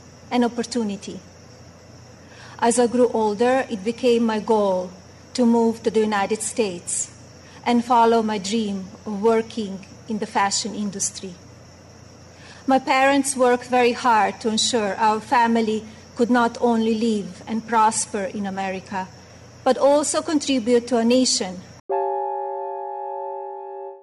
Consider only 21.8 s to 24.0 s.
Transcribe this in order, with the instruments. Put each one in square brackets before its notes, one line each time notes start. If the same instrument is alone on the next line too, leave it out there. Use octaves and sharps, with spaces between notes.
[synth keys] G4 C#5 F5 G#5 A5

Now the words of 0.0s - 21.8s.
and opportunity. As I grew older, it became my goal to move to the United States and follow my dream of working in the fashion industry. My parents worked very hard to ensure our family could not only live and prosper in America, but also contribute to a nation